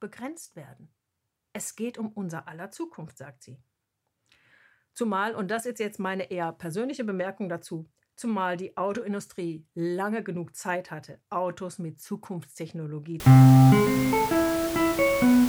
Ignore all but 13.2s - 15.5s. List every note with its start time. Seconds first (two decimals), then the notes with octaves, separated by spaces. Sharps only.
13.26 C3
13.72 G#3
13.87 C4
14.13 A4
14.31 E4
14.76 E4
14.99 C#5
15.22 B3